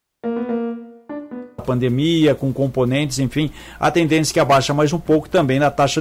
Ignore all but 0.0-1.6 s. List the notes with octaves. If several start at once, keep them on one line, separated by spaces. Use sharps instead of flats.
A#3
B3
A#3
D4
B3